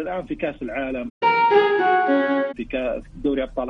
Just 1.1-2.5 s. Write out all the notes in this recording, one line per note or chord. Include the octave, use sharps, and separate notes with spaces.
A#4
G#4
F#4
C#4